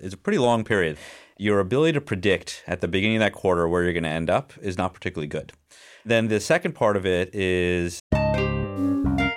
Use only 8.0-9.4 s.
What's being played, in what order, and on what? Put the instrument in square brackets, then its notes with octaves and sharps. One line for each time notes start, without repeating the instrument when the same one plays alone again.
[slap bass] C#2 G#2 [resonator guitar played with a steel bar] D#5 A5
[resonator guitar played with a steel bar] G4 C5
[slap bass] G2
[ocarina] C#4
[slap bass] C2 F2
[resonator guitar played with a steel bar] A#4 F5